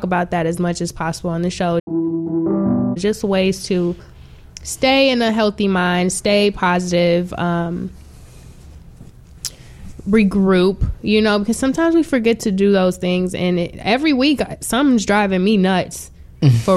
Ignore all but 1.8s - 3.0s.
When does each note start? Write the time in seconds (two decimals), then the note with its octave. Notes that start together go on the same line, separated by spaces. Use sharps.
1.87 E3
2.07 E3
2.26 E3
2.46 G3
2.65 B2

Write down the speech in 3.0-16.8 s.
just ways to stay in a healthy mind, stay positive, um, regroup, you know, because sometimes we forget to do those things. And it, every week, something's driving me nuts. For